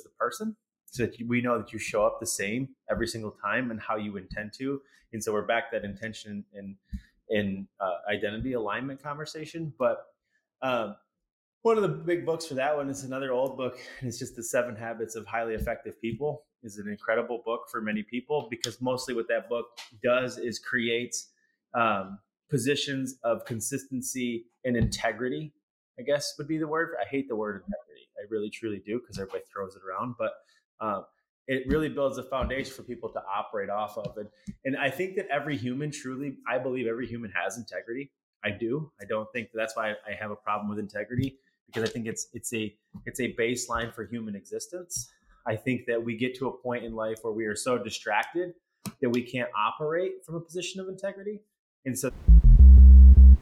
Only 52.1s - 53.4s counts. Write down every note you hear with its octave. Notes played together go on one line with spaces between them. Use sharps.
A1
E1
C2
C2
C2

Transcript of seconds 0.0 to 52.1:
the person so that we know that you show up the same every single time and how you intend to. And so we're back that intention and in uh, identity alignment conversation. But um, one of the big books for that one is another old book and it's just the seven habits of highly effective people is an incredible book for many people because mostly what that book does is creates um, positions of consistency and integrity, I guess would be the word. I hate the word integrity. I really truly do because everybody throws it around, but um, it really builds a foundation for people to operate off of. And, and I think that every human truly, I believe every human has integrity. I do. I don't think that that's why I have a problem with integrity because I think it's it's a it's a baseline for human existence. I think that we get to a point in life where we are so distracted that we can't operate from a position of integrity. And so